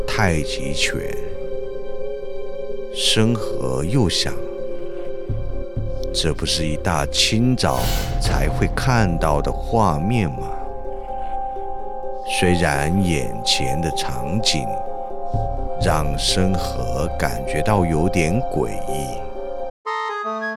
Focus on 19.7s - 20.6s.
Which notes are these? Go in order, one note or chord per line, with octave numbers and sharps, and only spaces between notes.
A4 A#5 C6 D#6
G#4
A3
G#6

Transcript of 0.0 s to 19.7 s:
太极拳。生和又想，这不是一大清早才会看到的画面吗？虽然眼前的场景。让生和感觉到有点诡异，